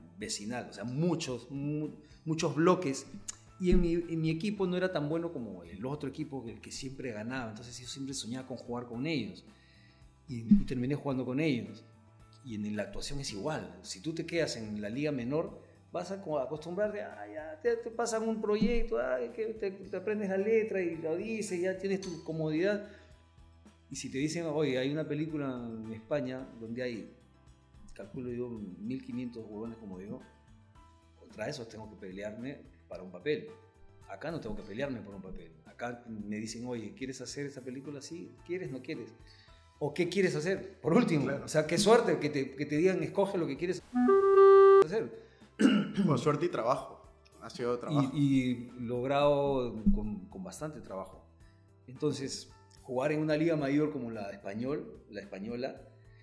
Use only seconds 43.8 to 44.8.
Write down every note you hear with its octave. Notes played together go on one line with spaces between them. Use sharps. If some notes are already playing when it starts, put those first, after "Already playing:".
B3
G4
G4
G4